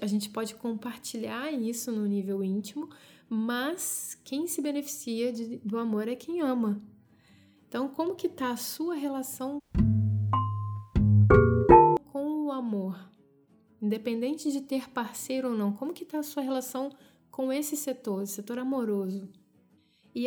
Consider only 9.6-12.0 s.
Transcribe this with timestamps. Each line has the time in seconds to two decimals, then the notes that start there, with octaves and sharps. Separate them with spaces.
9.75 G#2 A3
10.33 C6
10.96 G#2
11.30 F2 A#2 G4 G#4 B4
11.69 D#3 F4 A#4 A5